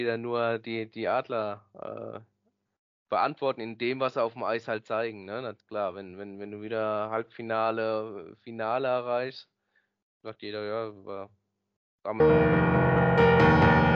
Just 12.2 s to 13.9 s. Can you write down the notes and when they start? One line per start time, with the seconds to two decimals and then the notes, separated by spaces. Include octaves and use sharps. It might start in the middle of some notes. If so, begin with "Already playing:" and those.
Already playing: D#2 D#3 A#4
12.29 F1
12.52 F1
12.74 F1
12.96 F1
13.18 F1 A#4
13.40 D#2
13.62 D#2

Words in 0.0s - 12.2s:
dann nur die, die Adler äh, beantworten in dem, was sie auf dem Eis halt zeigen. Ne? Das klar, wenn, wenn, wenn du wieder Halbfinale, Finale erreichst, sagt jeder, ja, wir haben